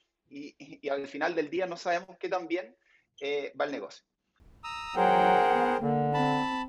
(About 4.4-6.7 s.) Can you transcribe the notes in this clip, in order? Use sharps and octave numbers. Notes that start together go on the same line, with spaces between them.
A#5 D#6 E6
F#3 G#4 A#4 C5 F#5 G5
B3
D3 A#3
C4 A5 B5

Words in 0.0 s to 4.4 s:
Y, al final del día no sabemos qué tan bien eh, va el negocio.